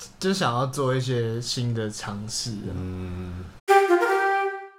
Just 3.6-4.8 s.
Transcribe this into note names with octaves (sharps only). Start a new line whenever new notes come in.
G4
F4
A#4
G4